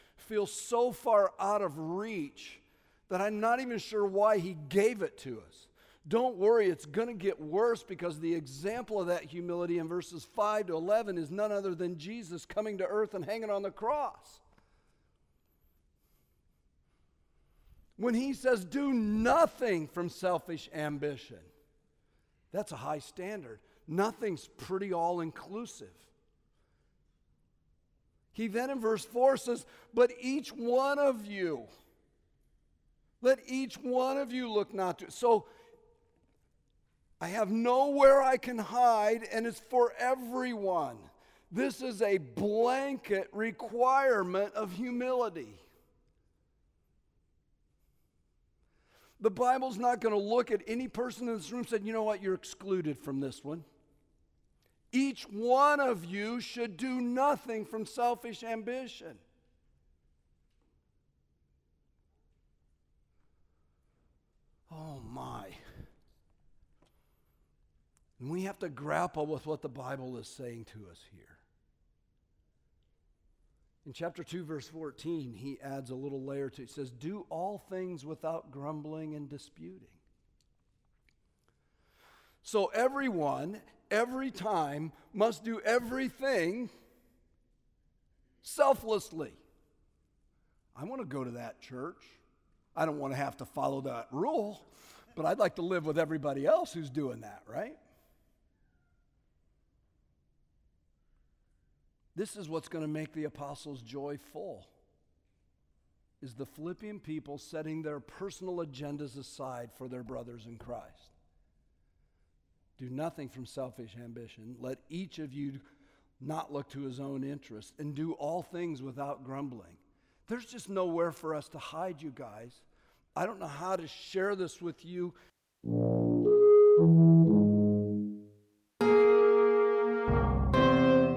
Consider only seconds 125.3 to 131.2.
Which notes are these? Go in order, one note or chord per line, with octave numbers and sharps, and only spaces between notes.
A#1
G#4
E3
G#2
A#3 G#4
G1 C2
E2 C3 C5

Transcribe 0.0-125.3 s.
feels so far out of reach that I'm not even sure why he gave it to us. Don't worry, it's going to get worse because the example of that humility in verses 5 to 11 is none other than Jesus coming to earth and hanging on the cross. When he says, do nothing from selfish ambition, that's a high standard. Nothing's pretty all inclusive. He then in verse 4 says, But each one of you, let each one of you look not to. So I have nowhere I can hide, and it's for everyone. This is a blanket requirement of humility. The Bible's not going to look at any person in this room and say, you know what, you're excluded from this one. Each one of you should do nothing from selfish ambition. Oh my. And we have to grapple with what the Bible is saying to us here. In chapter 2, verse 14, he adds a little layer to it. He says, Do all things without grumbling and disputing. So everyone, every time, must do everything selflessly. I want to go to that church. I don't want to have to follow that rule, but I'd like to live with everybody else who's doing that, right? This is what's going to make the apostles' joy full. Is the Philippian people setting their personal agendas aside for their brothers in Christ? Do nothing from selfish ambition. Let each of you not look to his own interest and do all things without grumbling. There's just nowhere for us to hide, you guys. I don't know how to share this with you